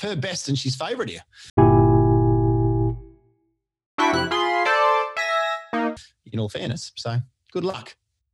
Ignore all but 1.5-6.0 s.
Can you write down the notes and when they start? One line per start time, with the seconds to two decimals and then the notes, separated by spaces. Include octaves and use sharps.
1.57 G1 A#2 E4 G4 G#5
3.98 D4 E4 F#4 G5 C#6 B6
4.13 F2 C3 E4 F#6
4.31 F4 G#4 B5 C6
4.65 A4 C5 D5 A5
5.17 E5 G#5 A#6
5.73 A#3 D#4